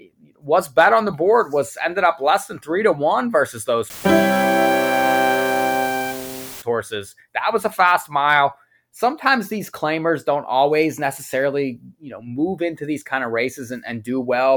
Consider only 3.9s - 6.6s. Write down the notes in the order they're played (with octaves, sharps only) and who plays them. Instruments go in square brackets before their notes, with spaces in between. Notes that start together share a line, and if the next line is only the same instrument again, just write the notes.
[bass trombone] C3 [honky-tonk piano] G3 E4 [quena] C#5 [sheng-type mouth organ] G5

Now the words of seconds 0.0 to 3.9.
was bet on the board was ended up less than three to one versus those